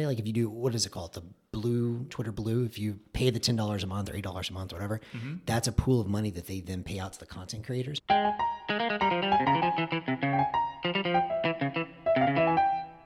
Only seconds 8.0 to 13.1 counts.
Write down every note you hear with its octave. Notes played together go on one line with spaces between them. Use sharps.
G#3 G5
G#5
A#5
G#3
A#3
G#3
G3 A#5
F3
G3
G#5
C3
C#3 A#5
E3
F3 G#5
E3
E3
C3
C#3
G5
G#5
A#5
F3
G3
F3
G5
E5
E3
C#3
E3
E5
C3 F5
C#3
E3 E5
G#5
G5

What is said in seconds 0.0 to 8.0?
Like if you do, what is it called? The blue, Twitter blue, if you pay the $10 a month or $8 a month or whatever, that's a pool of money that they then pay out to the content creators.